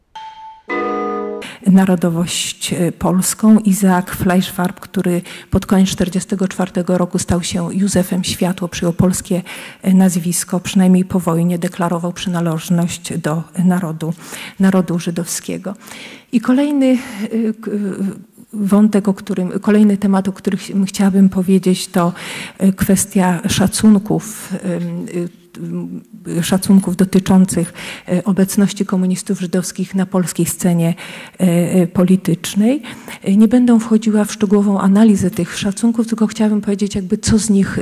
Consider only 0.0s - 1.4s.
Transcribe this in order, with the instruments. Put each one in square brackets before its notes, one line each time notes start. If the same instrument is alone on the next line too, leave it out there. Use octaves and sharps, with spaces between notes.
[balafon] A5
[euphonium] G#3 [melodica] B3 [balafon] D4 F4 B4 [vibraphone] A#4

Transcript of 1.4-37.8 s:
narodowość polską. Izaak Fleischfarb, który pod koniec 1944 roku stał się Józefem Światło przyjął polskie e, przynajmniej po wojnie deklarował przynależność do narodu, narodu żydowskiego. I kolejny e, wątek, o którym, kolejny temat, o którym chciałabym powiedzieć, to e, kwestia szacunków szacunków dotyczących e, obecności komunistów żydowskich na polskiej scenie e, politycznej. Nie będę wchodziła w szczegółową analizę tych szacunków, tylko chciałabym powiedzieć, jakby co z nich,